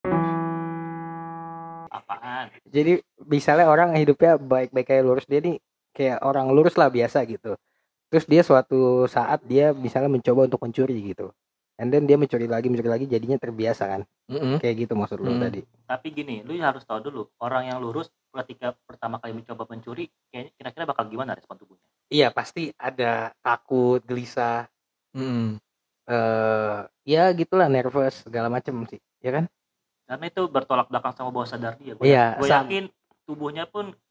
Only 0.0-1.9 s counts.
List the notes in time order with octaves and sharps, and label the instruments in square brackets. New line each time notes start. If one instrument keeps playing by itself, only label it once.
[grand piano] F#3
E3